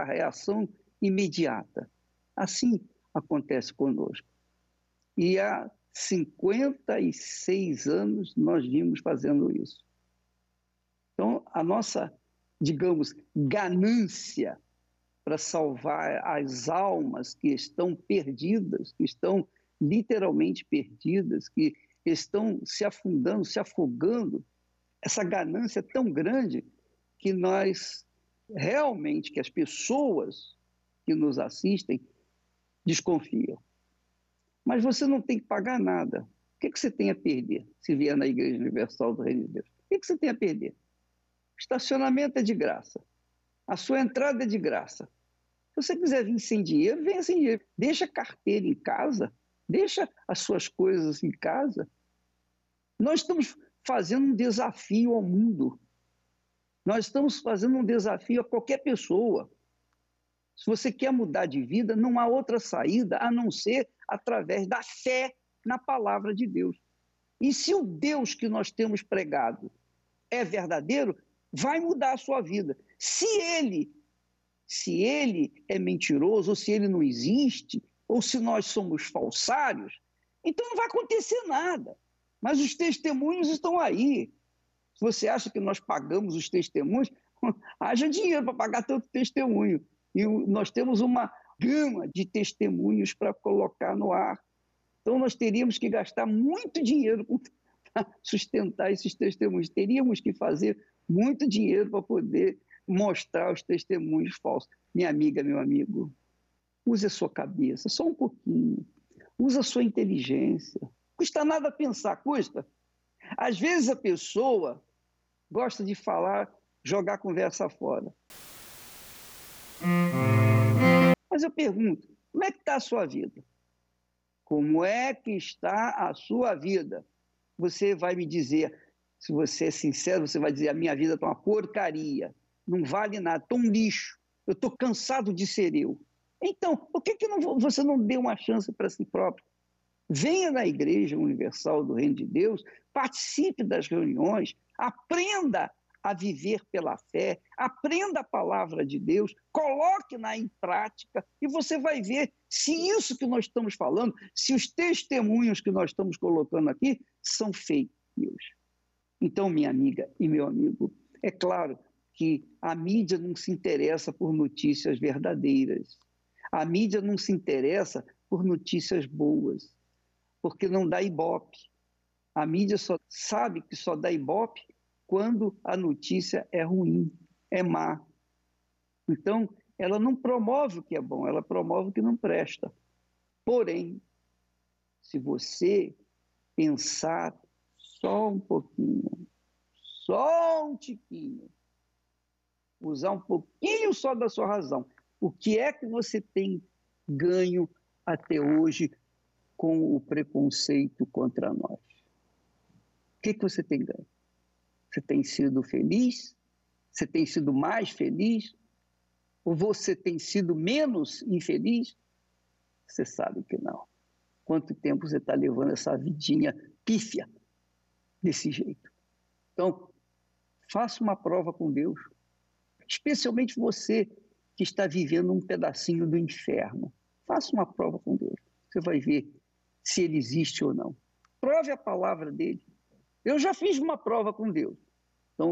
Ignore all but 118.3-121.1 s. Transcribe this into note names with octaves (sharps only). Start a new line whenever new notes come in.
F3
A2 C3
F3 C4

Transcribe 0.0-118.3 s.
reação imediata. Assim acontece conosco. E há 56 anos nós vimos fazendo isso. Então, a nossa, digamos, ganância para salvar as almas que estão perdidas, que estão literalmente perdidas, que estão se afundando, se afogando, essa ganância é tão grande que nós realmente, que as pessoas que nos assistem desconfiam. Mas você não tem que pagar nada. O que, que você tem a perder se vier na Igreja Universal do Reino de Deus? O que, que você tem a perder? Estacionamento é de graça. A sua entrada é de graça. Se você quiser vir sem dinheiro, venha sem dinheiro. Deixa a carteira em casa, deixa as suas coisas em casa. Nós estamos fazendo um desafio ao mundo. Nós estamos fazendo um desafio a qualquer pessoa. Se você quer mudar de vida, não há outra saída a não ser através da fé na palavra de Deus. E se o Deus que nós temos pregado é verdadeiro, vai mudar a sua vida. Se ele, se ele é mentiroso, ou se ele não existe, ou se nós somos falsários, então não vai acontecer nada. Mas os testemunhos estão aí. Se você acha que nós pagamos os testemunhos, haja dinheiro para pagar tanto testemunho. E nós temos uma gama de testemunhos para colocar no ar. Então nós teríamos que gastar muito dinheiro para sustentar esses testemunhos. Teríamos que fazer muito dinheiro para poder mostrar os testemunhos falsos. Minha amiga, meu amigo, use a sua cabeça, só um pouquinho. Use a sua inteligência. Custa nada pensar, custa. Às vezes a pessoa gosta de falar, jogar a conversa fora.